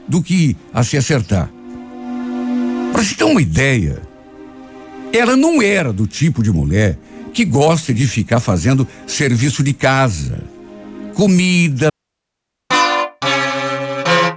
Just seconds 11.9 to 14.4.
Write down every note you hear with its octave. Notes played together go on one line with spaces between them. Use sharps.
B3 D4 F4
C3 C#4
C#3 E3 F3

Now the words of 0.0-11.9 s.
do que a se acertar. Para se ter uma ideia, ela não era do tipo de mulher que gosta de ficar fazendo serviço de casa. Comida,